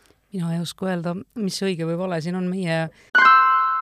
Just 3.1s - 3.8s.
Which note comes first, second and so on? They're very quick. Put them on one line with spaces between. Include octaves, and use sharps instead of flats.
F#6 C6 G6 E6